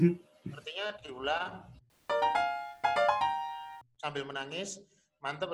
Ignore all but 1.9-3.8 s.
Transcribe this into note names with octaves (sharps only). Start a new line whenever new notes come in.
A#4 D5
G5 A#5
F5 G#5
F5 G#5
D5 F5
G#5 C6
G5 A#5